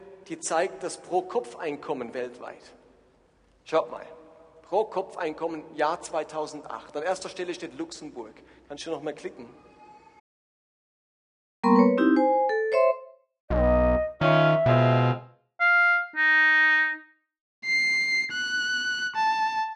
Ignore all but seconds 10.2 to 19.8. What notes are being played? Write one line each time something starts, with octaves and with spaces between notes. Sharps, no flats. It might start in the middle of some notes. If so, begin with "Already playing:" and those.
G3 A#3 B3 A#4 C6 C#6
B4 C#5
C4 D#4 E4 G4
C5 G#5
A4
C5 C#5 E5 C6
B1 D#5
D#3 C#4 F4 E5
B2 G#3 C4 F4
F5
D#4
C7
F#6
A5